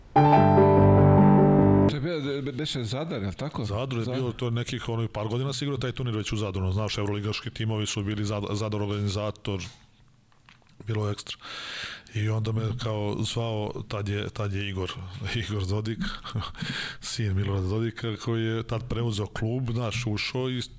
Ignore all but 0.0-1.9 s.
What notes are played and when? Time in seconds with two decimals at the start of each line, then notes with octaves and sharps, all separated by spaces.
0.16 D3 G5
0.24 A5
0.32 G2 E5 G5
0.57 G3
0.77 G1
0.97 D3
1.18 G2
1.38 G3
1.58 G1